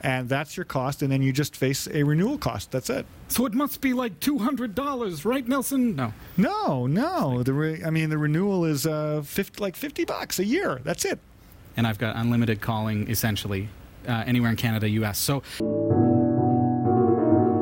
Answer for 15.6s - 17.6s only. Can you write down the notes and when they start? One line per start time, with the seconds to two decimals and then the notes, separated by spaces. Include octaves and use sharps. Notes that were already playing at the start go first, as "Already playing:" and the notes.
Already playing: A2 E3 D4 E4
15.90 B2 D4 E4
16.37 B2
16.84 A#2 F#4
16.95 F4
17.07 E4
17.18 D#4 F4
17.31 A#2 E4 F#4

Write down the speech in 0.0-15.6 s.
and that's your cost. And then you just face a renewal cost. That's it. So it must be like $200, right, Nelson? No. No, no. The re- I mean, the renewal is uh, 50, like fifty bucks a year. That's it. and I've got unlimited calling essentially. Uh, anywhere in Canada, US. So,